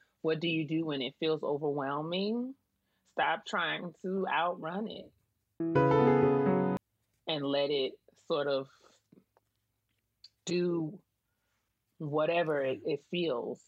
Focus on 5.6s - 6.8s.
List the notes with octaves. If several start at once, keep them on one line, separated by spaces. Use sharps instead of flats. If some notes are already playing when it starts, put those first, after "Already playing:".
Already playing: E3
C#3 B4
A4
B3
G#4
C#3
F#3